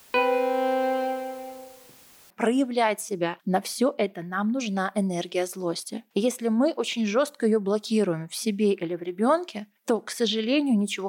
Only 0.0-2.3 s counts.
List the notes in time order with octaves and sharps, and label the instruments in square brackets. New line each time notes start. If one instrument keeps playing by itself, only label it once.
[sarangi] C4 [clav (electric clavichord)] B4